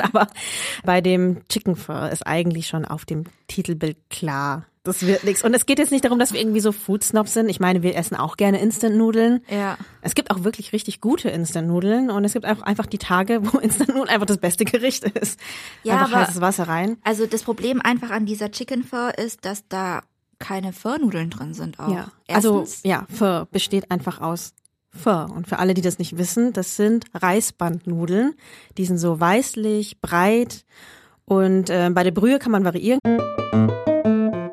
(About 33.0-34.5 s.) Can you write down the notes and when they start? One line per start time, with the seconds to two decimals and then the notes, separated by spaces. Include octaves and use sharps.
33.05 A#3
33.19 D5
33.38 D5
33.53 A2
33.68 B4
33.87 D#4
34.05 A3
34.33 F3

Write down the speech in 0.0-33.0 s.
Aber bei dem Chicken Pho ist eigentlich schon auf dem Titelbild klar. Das wird nichts. Und es geht jetzt nicht darum, dass wir irgendwie so Foodsnobs sind. Ich meine, wir essen auch gerne Instant-Nudeln. Ja. Es gibt auch wirklich richtig gute Instant-Nudeln. Und es gibt auch einfach die Tage, wo Instant-Nudeln einfach das beste Gericht ist. Ja, einfach aber- heißes Wasser rein. Also das Problem einfach an dieser Chicken Pho ist, dass da keine Pho-Nudeln drin sind auch. Ja. Also, ja, Pho besteht einfach aus Pho. Und für alle, die das nicht wissen, das sind Reisbandnudeln. Die sind so weißlich, breit. Und äh, bei der Brühe kann man variieren.